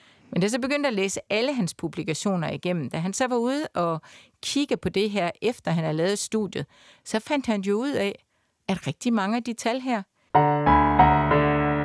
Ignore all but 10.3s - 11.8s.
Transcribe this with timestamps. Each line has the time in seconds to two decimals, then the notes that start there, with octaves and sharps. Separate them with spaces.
10.35 D3 F#5 A#5
10.66 D2 G#5 B5
10.99 D2 F#5 A#5
11.31 D3